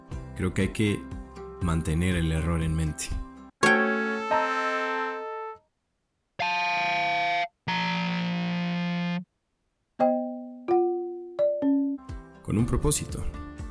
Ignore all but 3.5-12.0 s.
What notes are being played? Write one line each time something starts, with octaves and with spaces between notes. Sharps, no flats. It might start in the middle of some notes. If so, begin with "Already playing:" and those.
A3 C#4 F#4 A4 C#5 G5
C4 D#5 A5 A#5
F5 A5
F3 A#5
B3 C5 D#5 G5
F4 F#5
D5
C#4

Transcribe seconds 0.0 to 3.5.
creo que hay que mantener el error en mente,